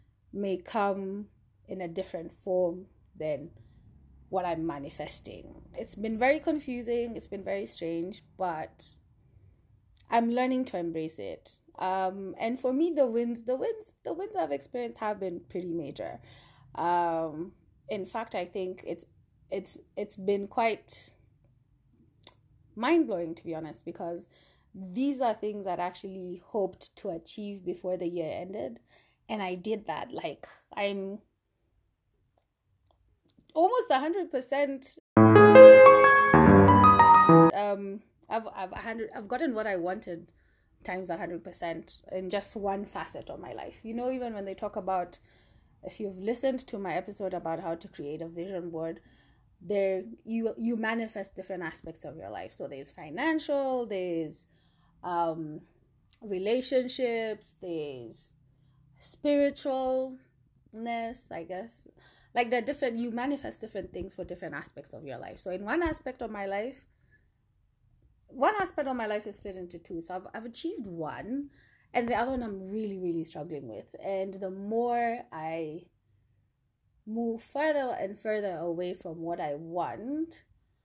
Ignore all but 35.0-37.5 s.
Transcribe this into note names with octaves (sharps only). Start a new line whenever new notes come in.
A2
G#4
C5
C#6
G#6
D#2
G2
B5
D#6
A#5
D#6
E3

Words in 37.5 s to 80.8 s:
Um, I've I've hundred I've gotten what I wanted times 100% in just one facet of my life. You know, even when they talk about, if you've listened to my episode about how to create a vision board, there you you manifest different aspects of your life. So there's financial, there's um, relationships, there's spiritualness, I guess. Like the different you manifest different things for different aspects of your life. So in one aspect of my life, one aspect of my life is split into two. So I've, I've achieved one, and the other one I'm really, really struggling with. And the more I move further and further away from what I want,